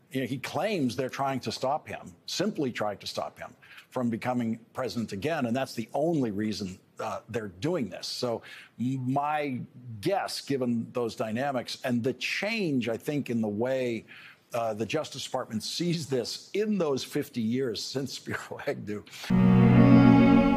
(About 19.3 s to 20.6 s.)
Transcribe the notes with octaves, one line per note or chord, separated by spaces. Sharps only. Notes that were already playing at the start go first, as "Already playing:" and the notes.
Already playing: B2 F#3 A#3
C#4